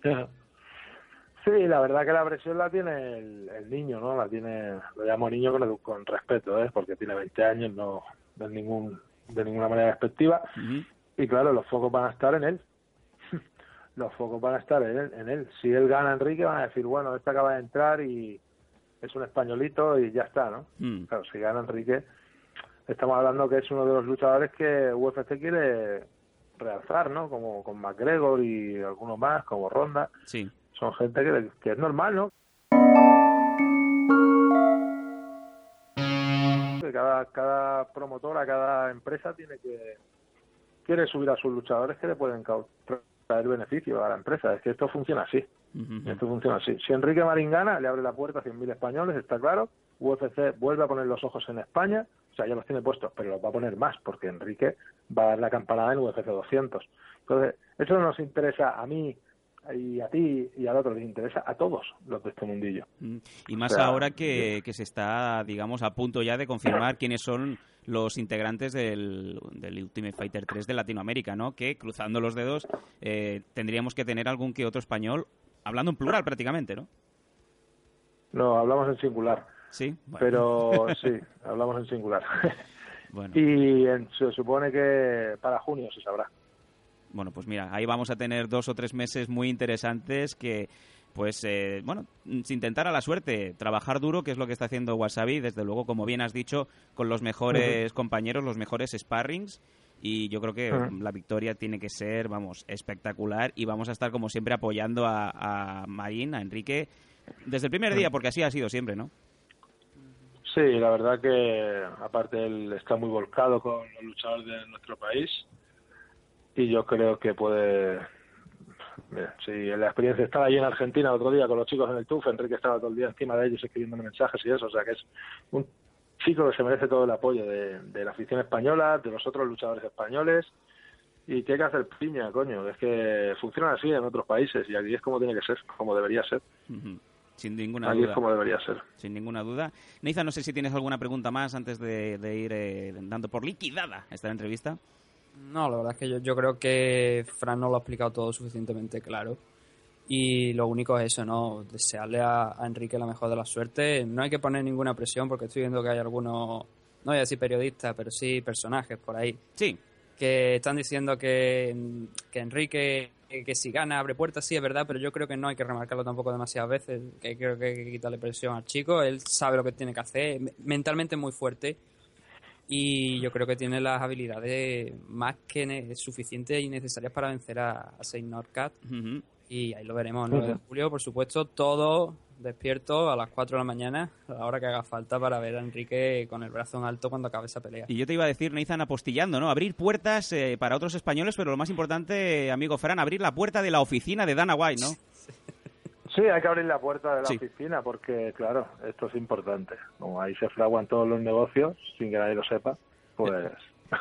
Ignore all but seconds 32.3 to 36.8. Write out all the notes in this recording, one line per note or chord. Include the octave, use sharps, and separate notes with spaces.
B3 C#4 D5 D#5 B5 C#7
A5 D6
C#4 C#7
C#4 A#4 C#6 F6
E5 F5
C#3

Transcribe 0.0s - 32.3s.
Sí, la verdad que la presión la tiene el, el niño, ¿no? La tiene, lo llamo niño con, con respeto, ¿eh? Porque tiene 20 años, no de ningún de ninguna manera despectiva. Y claro, los focos van a estar en él. los focos van a estar en él, en él. Si él gana Enrique, van a decir, bueno, este acaba de entrar y es un españolito y ya está, ¿no? Mm. Claro, si gana Enrique, estamos hablando que es uno de los luchadores que UFC quiere realzar, ¿no? Como con McGregor y algunos más, como Ronda. Sí. Son gente que, que es normal, ¿no?